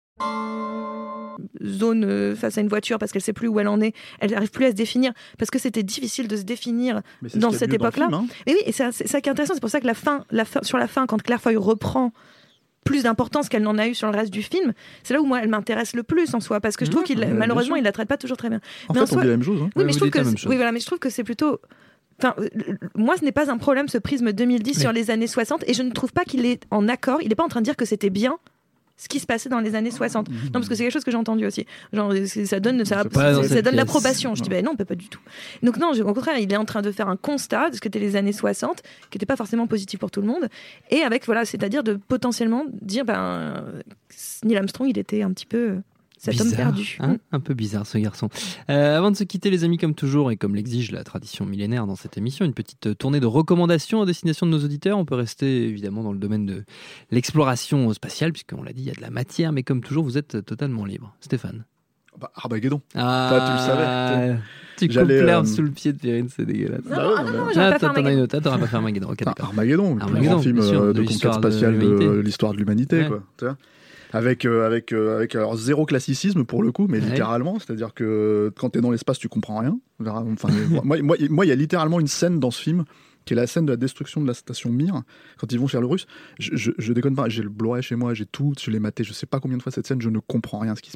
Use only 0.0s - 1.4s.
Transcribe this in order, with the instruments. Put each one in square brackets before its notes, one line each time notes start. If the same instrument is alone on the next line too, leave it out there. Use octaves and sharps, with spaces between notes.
[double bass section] A3 [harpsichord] C#4 D4 [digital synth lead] C6